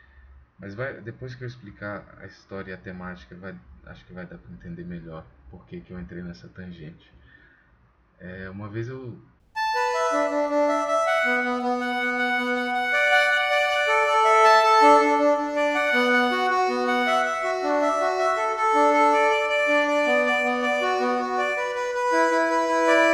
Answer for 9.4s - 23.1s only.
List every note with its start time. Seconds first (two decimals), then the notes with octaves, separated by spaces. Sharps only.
9.56 A5
9.75 B4
9.94 E5
10.13 D4
10.30 D4
10.50 D4
10.69 E5
10.88 E5
11.07 F#5
11.25 B3
11.44 B3
11.62 B3
11.80 F#5
12.00 B3
12.19 F#5
12.38 B3
12.56 F#5
12.74 F#5
12.93 D5
13.12 F#5
13.31 F#5
13.50 D5
13.69 D5
13.88 A4
14.07 A4
14.25 E5
14.44 A5
14.63 A4
14.82 D4
15.00 D4
15.18 D4
15.38 D4
15.56 D5
15.75 F#5
15.94 B3
16.13 F#5
16.31 F#4
16.50 F#4
16.69 B3
16.87 F#5
17.07 E5
17.25 E5
17.44 F#4
17.63 D4
17.82 E5
18.00 F#4
18.19 E5
18.37 A4
18.56 A4
18.74 D4
18.94 A4
19.13 D5
19.31 D5
19.49 D5
19.68 D4
19.88 D5
20.06 B3
20.26 D5
20.44 B3
20.62 D5
20.82 F#4
21.00 B3
21.19 F#4
21.38 D5
21.57 B4
21.75 B4
21.94 B4
22.12 E4
22.31 E4
22.50 B4
22.69 E4
22.87 D5